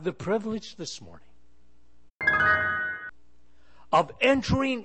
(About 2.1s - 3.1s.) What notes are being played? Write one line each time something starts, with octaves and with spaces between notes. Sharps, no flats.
C7
G#6
D#6
F#6
A#6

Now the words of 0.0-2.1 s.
the privilege this morning